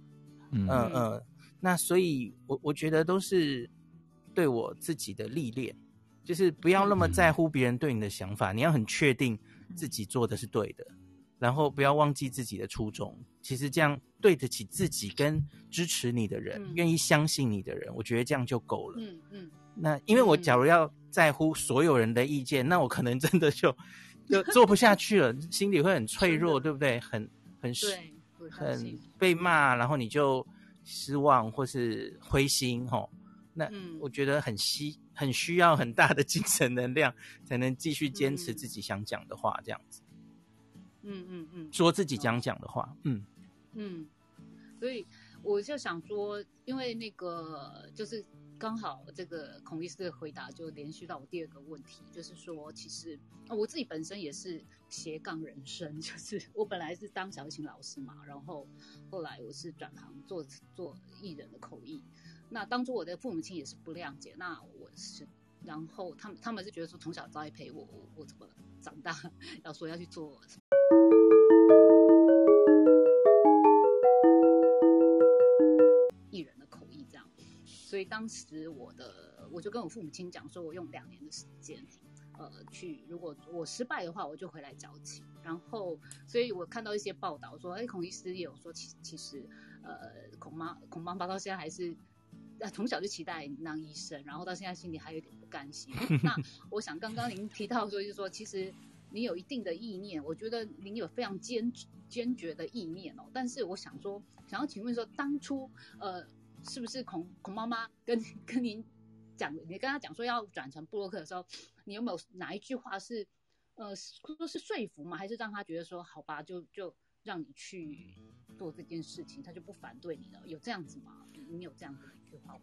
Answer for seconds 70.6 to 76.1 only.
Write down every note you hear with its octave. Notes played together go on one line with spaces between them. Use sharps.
C#5
E4
A4
A4
E4
A4 D#5
E4
E4
C#5
G#4
D#4
B4
B4
G#4 E5
D#4 G#5
G#4 A5
B4
B4 F#5
E4
B4
B4
E4
B4
B4
B4
D#4
B4